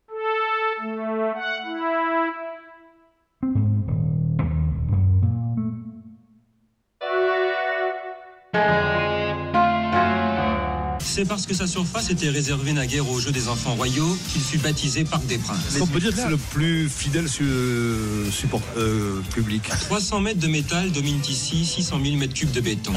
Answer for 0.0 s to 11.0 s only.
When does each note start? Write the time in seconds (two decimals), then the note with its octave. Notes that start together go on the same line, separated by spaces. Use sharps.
0.10 A4
0.79 A3
1.34 F#5
1.66 E4
3.43 C4
3.55 G#2
3.87 D#1
4.43 D#2
4.74 D#1
4.92 F#2
5.22 A#2
5.57 A3
7.01 F#4 B4 D5 E5
8.54 A2 F3 G#3
8.68 F2 D3 G#4 D#5
8.94 F4 C6 D#7
9.54 A3 F4
9.92 F#2 F#3 C#4 F4
10.36 D2 F#5 D7